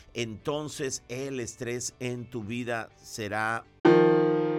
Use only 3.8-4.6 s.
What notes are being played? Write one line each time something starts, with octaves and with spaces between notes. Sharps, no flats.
D#3 F3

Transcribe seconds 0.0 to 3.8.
entonces el estrés en tu vida será